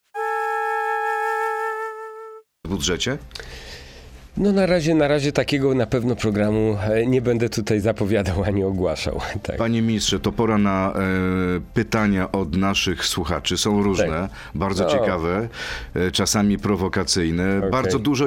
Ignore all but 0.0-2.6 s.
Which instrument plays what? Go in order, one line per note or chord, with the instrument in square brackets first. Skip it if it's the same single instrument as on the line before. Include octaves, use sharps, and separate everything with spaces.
[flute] A4 [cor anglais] G#5